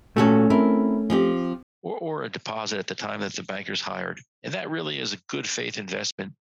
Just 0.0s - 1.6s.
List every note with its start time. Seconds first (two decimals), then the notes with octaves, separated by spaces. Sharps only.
0.16 A#2 A3 C#4 F#4 A4
0.50 C4 E4 A#4
1.10 F3 C4 G4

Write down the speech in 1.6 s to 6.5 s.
or, or a deposit at the time that the banker's hired. And that really is a good faith investment